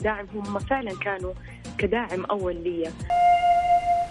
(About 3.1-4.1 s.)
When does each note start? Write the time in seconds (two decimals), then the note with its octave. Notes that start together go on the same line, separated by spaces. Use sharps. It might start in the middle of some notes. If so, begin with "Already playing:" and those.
Already playing: F5